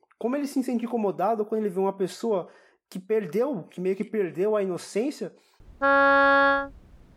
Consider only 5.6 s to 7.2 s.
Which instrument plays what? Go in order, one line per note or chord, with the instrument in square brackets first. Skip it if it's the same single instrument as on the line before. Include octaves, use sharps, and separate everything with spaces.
[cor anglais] C#4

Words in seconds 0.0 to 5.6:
Como ele se sente incomodado quando ele vê uma pessoa que perdeu, que meio que perdeu a inocência